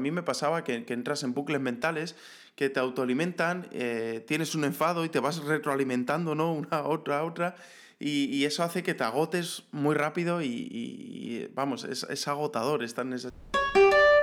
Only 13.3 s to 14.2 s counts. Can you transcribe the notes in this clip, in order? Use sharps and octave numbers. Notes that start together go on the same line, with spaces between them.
C#5
G4
D5